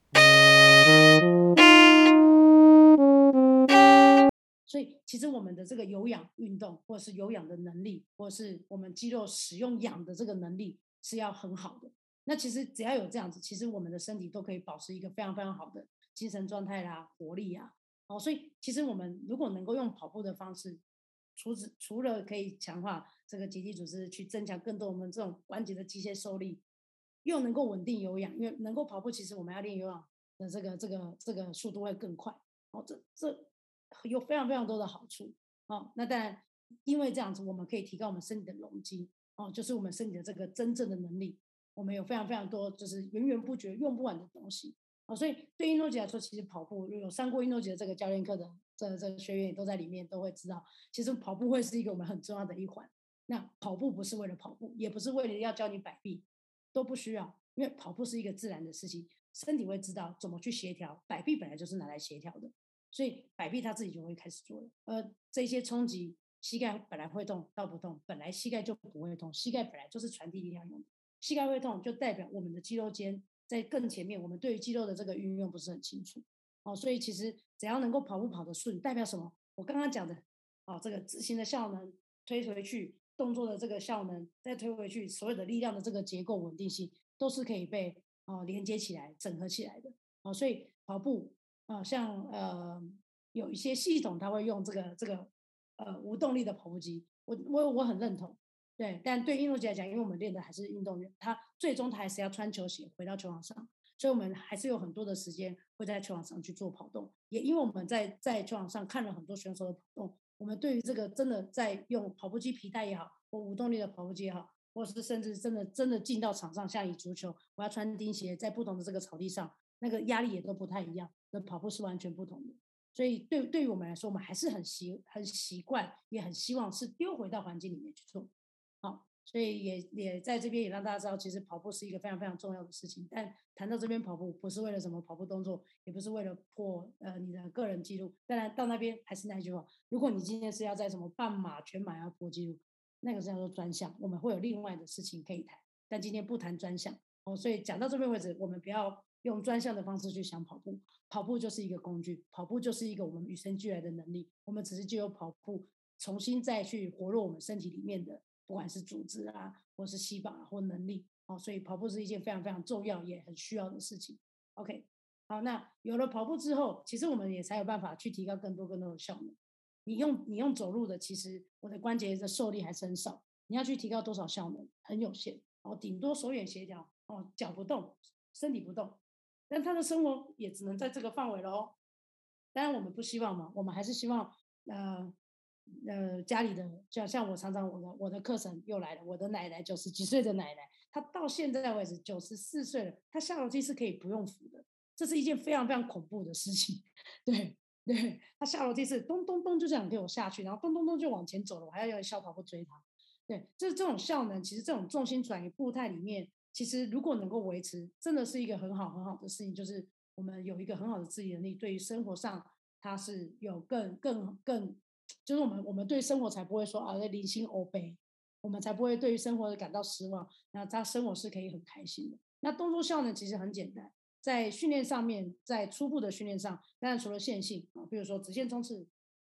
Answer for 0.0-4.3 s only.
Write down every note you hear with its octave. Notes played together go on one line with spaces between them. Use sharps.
C#3 D#5
D#3
F3
D#4 F4
C#4
C4
C#4 G4